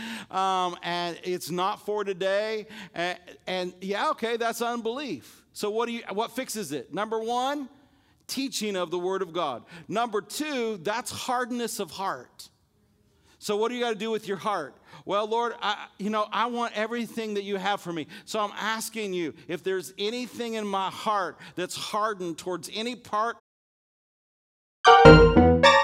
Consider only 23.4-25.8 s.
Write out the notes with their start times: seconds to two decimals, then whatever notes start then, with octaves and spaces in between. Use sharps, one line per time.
24.85 A#4 F#5 G5 D6 G6
25.05 G#1 E2 D#3 A#4 C5 F6
25.36 E2 B3
25.63 C#5 A5 A#5 D6 A6 A#6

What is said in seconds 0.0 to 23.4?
Um, and it's not for today. And, and yeah, okay, that's unbelief. So what, do you, what fixes it? Number one, teaching of the Word of God. Number two, that's hardness of heart. So, what do you got to do with your heart? Well, Lord, I, you know, I want everything that you have for me. So, I'm asking you if there's anything in my heart that's hardened towards any part